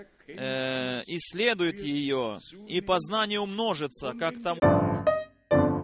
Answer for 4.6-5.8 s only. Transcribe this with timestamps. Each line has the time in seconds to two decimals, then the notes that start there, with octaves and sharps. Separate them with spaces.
4.62 A1 G2 D3 F3 D5
5.07 D#5
5.51 G1 F2 D3 F3 D5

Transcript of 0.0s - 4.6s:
э, исследуют ее, и познание умножится, как там